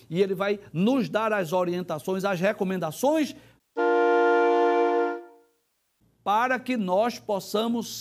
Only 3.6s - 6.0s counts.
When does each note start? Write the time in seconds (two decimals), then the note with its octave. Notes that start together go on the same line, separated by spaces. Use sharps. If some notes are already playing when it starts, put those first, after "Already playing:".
3.78 D4 F4 A#4